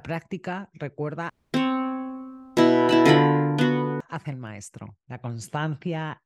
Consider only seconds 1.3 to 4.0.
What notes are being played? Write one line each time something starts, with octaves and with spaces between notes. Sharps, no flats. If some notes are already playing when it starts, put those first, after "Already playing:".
C4 C#5
B2 E4
E4 A5 B5
D3 F4 A#4 B5
B3 F#4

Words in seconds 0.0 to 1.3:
práctica, recuerda,